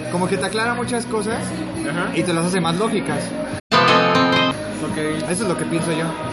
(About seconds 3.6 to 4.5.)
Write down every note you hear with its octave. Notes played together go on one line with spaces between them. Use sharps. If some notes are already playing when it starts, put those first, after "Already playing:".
C3 F3 B3 C4 F5 A5
C4 A4 D#5 G#5
C4
C5 D#5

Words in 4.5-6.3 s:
Ok. Eso es lo que pienso yo.